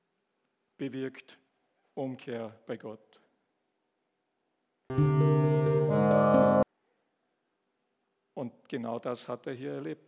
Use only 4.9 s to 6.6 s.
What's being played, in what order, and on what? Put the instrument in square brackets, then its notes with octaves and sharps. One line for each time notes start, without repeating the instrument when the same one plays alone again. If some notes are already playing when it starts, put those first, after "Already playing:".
Already playing: [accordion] C3
[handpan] D3
A#4
A#4
A#4
[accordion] G#2 G#3 [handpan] D5
[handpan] D5
C4